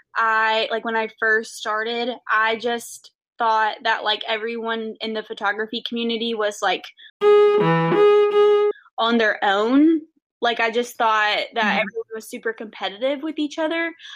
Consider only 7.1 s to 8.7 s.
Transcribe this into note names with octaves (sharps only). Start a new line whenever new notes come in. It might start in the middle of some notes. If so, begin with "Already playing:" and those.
G#4
E3
G#4
G#4